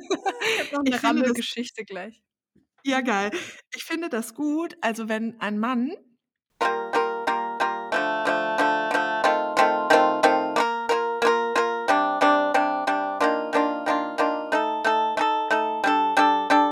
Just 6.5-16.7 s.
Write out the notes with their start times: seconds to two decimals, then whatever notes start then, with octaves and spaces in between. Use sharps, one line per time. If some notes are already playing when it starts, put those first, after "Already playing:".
6.61 G3 A#3 F4 A#4
6.93 G3 A#3 F4 A#4
7.27 G3 A#3 F4 A#4
7.60 G3 A#3 F4 A#4
7.92 D3 F3 A3
8.25 D3 F3 A3
8.58 D3 F3 A3
8.91 D3 F3 A3
9.24 D#3 A3 C4 F4
9.57 D#3 A3 C4 F4
9.90 D#3 A3 C4 F4
10.23 D#3 A3 C4 F4
10.56 A#3 F4 A#4
10.89 A#3 F4 A#4
11.22 A#3 F4 A#4
11.55 A#3 F4 A#4
11.88 C3 G3 D4
12.21 C3 G3 D4
12.54 C3 G3 D4
12.87 C3 G3 D4
13.20 D#3 A#3 D4 F4
13.53 D#3 A#3 D4 F4
13.86 D#3 A#3 D4 F4
14.18 D#3 A#3 D4 F4
14.52 A3 D#4 A4
14.84 A3 D#4 A4
15.17 A3 D#4 A4
15.51 A3 D#4 A4
15.84 G3 D4 A4
16.17 G3 D4 A4
16.50 G3 D4 A4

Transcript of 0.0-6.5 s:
ich noch eine Rammelgeschichte gleich. Ja, geil. Ich finde das gut, also wenn ein Mann